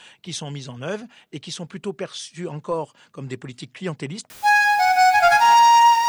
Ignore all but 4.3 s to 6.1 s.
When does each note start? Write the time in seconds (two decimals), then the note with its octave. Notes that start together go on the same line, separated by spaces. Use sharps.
4.43 G#5
4.79 F#5
4.96 F#5
5.13 G#5
5.22 F5
5.31 G#5
5.40 A#5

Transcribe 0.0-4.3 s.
qui sont mises en œuvre et qui sont plutôt perçus encore comme des politiques clientélistes